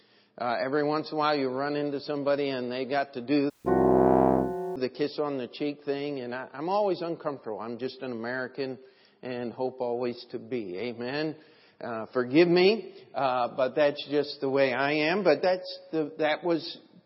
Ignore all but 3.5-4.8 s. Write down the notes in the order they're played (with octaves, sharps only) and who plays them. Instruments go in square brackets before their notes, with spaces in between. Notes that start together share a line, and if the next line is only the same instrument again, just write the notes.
[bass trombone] C2 [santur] F3 F#3 F#4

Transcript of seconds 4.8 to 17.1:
the kiss on the cheek thing and I, I'm always uncomfortable. I'm just an American and hope always to be. Amen. Uh, forgive me, uh, but that's just the way I am. But that's the, that was,